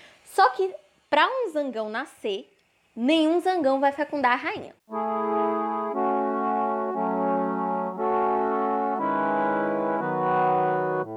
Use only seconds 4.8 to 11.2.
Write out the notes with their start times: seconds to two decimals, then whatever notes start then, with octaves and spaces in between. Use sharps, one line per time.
4.90 A3 E4 G#4
5.93 A3 C#4 F#4
6.94 F#3 A3 C#4
7.96 A3 C#4 F#4 A4
8.98 D#3 G#3 C#4 E4 B4
9.99 D#3 F#3 B3 F#4 B4
11.01 A2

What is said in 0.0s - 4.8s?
Só que para um zangão nascer, nenhum zangão vai fecundar a rainha.